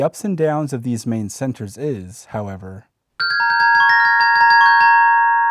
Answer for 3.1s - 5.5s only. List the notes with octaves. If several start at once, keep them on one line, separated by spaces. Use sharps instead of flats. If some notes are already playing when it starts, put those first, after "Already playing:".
F6 G6
G#6
A#5
G6
A#5 G#6
G#6
C#6
A#6
F6
G#6
A#5 G#6
G#6
A#5
G#6
C#6
G6
A#5 G#6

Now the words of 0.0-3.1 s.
ups and downs of these main centers is, however,